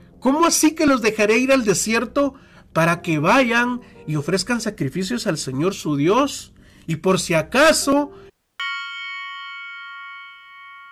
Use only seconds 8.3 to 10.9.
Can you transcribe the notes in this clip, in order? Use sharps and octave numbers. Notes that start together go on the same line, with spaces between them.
C#6 F6 A#6 C#7 F#7 G7